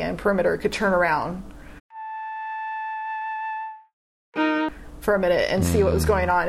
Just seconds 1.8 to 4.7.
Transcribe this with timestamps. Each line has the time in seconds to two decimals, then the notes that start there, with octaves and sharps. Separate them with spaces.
1.93 A5
4.36 D#4 A#4